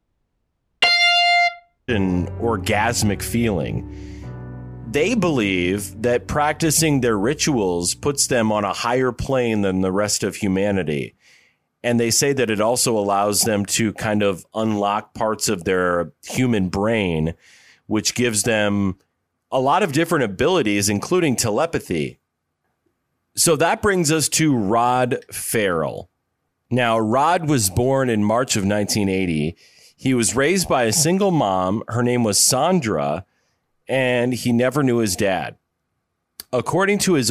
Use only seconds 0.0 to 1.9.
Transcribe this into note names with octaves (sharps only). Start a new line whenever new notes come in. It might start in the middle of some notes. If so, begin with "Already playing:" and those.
F5